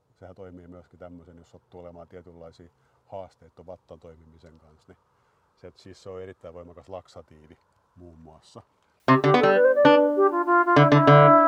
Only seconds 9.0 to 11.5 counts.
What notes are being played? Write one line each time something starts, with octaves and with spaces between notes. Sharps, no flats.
C3 G4
D3 G4
B3
G3 A4
B4
C5
D5
D4 B4
G4
F4
F4
F4
D3 E4
D3 E4
D3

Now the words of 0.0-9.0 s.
Sehän toimii myöskin tämmöisen, jos sattuu olemaan tietynlaisia haasteita vattan toimimisen kanssa. Niin se, että siis se on erittäin voimakas laksatiivi muun muassa